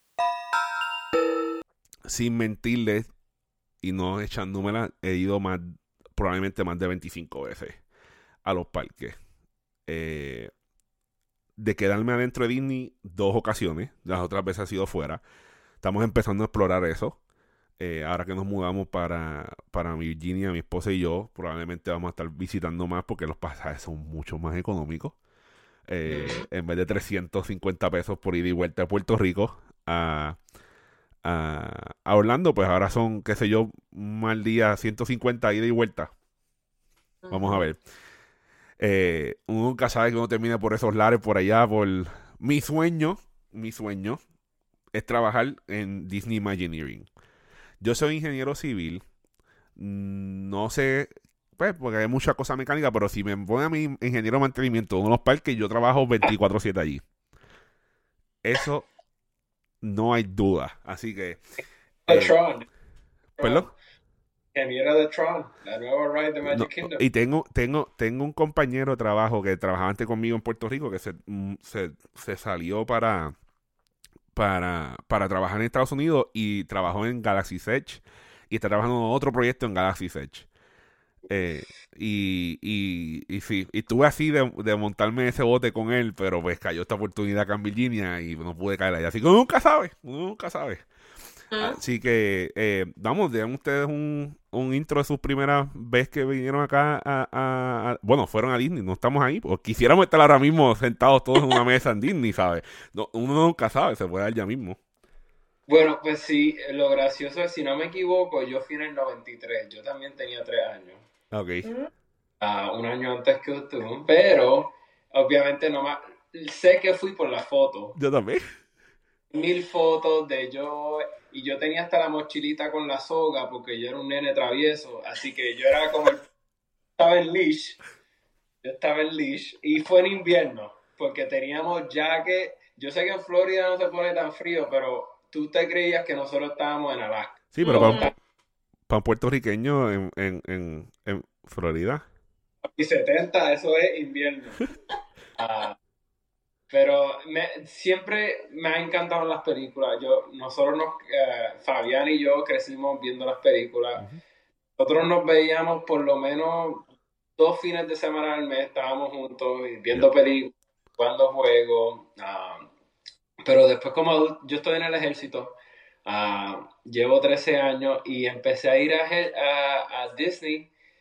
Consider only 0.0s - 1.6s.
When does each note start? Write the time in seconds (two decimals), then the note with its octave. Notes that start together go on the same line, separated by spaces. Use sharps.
0.19 F5 B5
0.53 A#5 B5 E6 F6 G6
0.81 F7
1.13 E4 A#4 B4 E6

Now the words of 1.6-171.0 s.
sin mentirles y no echándomela, he ido más, probablemente más de 25 veces a los parques. Eh, de quedarme adentro de Disney dos ocasiones, las otras veces ha sido fuera. Estamos empezando a explorar eso. Eh, ahora que nos mudamos para, para Virginia, mi esposa y yo, probablemente vamos a estar visitando más porque los pasajes son mucho más económicos. Eh, en vez de 350 pesos por ida y vuelta a Puerto Rico a, a, a Orlando, pues ahora son, qué sé yo, un mal día, 150 ida y vuelta. Vamos a ver. Eh, uno nunca sabe que uno termine por esos lares por allá, por... Mi sueño, mi sueño es trabajar en Disney Imagineering. Yo soy ingeniero civil. No sé, pues, porque hay mucha cosa mecánica, pero si me pone a mi ingeniero de mantenimiento de uno de los parques, yo trabajo 24/7 allí. Eso no hay duda. Así que, Eh, Tron. perdón. Ingeniero de Tron, la nueva ride de Magic No, Kingdom. y tengo, tengo, tengo un compañero de trabajo que trabajaba antes conmigo en Puerto Rico que se, mm, se, se salió para, para, para trabajar en Estados Unidos y trabajó en Galaxy Edge y está trabajando en otro proyecto en Galaxy Edge. Eh, y, y, y sí, y estuve así de, de montarme ese bote con él, pero pues cayó esta oportunidad acá en Virginia y no pude caer allá. Así que uno nunca sabe, uno nunca sabe. Así que, eh, vamos, den ustedes un, un intro de sus primeras veces que vinieron acá a, a- a- Bueno, fueron a Disney, no estamos ahí. Pues quisiéramos estar ahora mismo sentados todos en una mesa en Disney, ¿sabes? No, uno nunca sabe, se puede dar ya mismo. Bueno, pues sí, lo gracioso es, si no me equivoco, yo fui en el 93, yo también tenía tres años, Ok. Ah, un año antes que tú, pero obviamente no más, sé que fui por la foto, Yo también. Mil fotos de yo, y yo tenía hasta la mochilita con la soga porque yo era un nene travieso, así que yo era como el... estaba en leash, yo estaba en leash, y fue en invierno, porque teníamos jacket, yo sé que en Florida no se pone tan frío, pero tú te creías que nosotros estábamos en Alaska. Sí, pero para un, Ujú. para un puertorriqueño en, en, en, en Florida. Y 70, eso es invierno. Ah, pero me- siempre me han encantado las películas. Yo, nosotros, nos, eh, Fabián y yo crecimos viendo las películas. Nosotros nos veíamos por lo menos dos fines de semana al mes, estábamos juntos viendo películas, jugando juegos. ah, pero después como adulto, yo estoy en el ejército, ah, llevo 13 años y empecé a ir a, a- a Disney